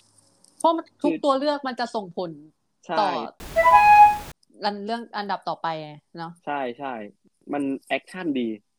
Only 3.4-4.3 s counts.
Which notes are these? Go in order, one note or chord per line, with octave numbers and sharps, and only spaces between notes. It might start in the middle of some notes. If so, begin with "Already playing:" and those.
E5
B5
G#5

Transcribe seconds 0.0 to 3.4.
เพราะมันทุกคือตัวเลือกมันจะส่งผลใช่ต่อ